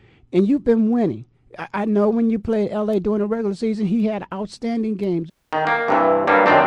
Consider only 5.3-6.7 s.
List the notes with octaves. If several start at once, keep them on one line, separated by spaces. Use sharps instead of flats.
D#3
A#3
G2 C3 E3
G2 F#3 G3 A#3
F#2 C3 D#3 C4 D4